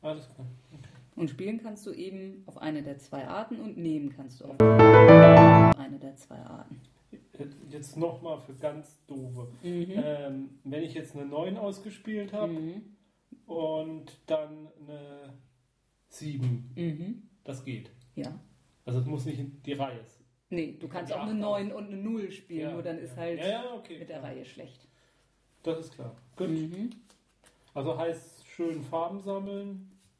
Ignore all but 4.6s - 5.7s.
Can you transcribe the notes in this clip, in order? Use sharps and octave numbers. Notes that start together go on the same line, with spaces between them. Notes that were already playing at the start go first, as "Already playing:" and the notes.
Already playing: A2 A3 D5
A2 A4
B4
E3 D5
E5
A2 A5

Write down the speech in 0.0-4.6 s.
Alles klar. Okay. Und spielen kannst du eben auf eine der zwei Arten und nehmen kannst du auf